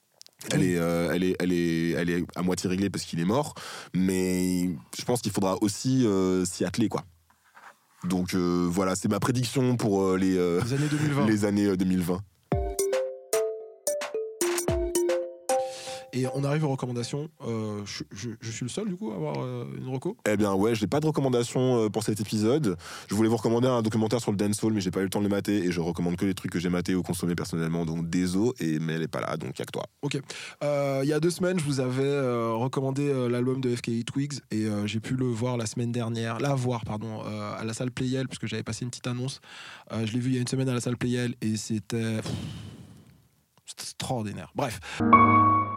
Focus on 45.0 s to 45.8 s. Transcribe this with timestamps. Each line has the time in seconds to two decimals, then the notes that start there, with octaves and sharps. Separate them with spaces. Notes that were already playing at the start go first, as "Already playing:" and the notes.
Already playing: G#2 A#3
45.13 C#6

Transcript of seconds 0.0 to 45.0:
elle est, euh, elle, est, elle, est, elle est à moitié réglée parce qu'il est mort, mais je pense qu'il faudra aussi euh, s'y atteler, quoi. Donc euh, voilà, c'est ma prédiction pour les, Les années 2020. les années euh, 2020. Et on arrive aux recommandations. Euh, je, je- je suis le seul, du coup, à avoir euh, une reco? Eh bien ouais, j'ai pas de recommandation euh, pour cet épisode. Je voulais vous recommander un documentaire sur le dancehall, mais j'ai pas eu le temps de le mater et je recommande que les trucs que j'ai matés ou consommés personnellement. Donc désolé, et mais elle est pas là, donc y'a que toi. Ok. Il y a deux semaines, je vous avais recommandé l'album de FKE Twigs et j'ai pu le voir la semaine dernière, la voir, pardon, à la salle Playel, puisque j'avais passé une petite annonce. Je l'ai vu il y a une semaine à la salle Playel et c'était. C'était extraordinaire. Bref.